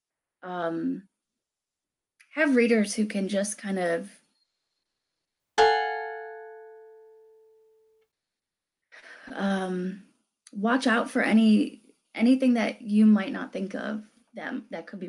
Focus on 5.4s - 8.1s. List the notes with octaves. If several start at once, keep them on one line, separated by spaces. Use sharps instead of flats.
A4 F5 F#5 G#5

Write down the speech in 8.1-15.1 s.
um, watch out for any anything that you might not think of that that could be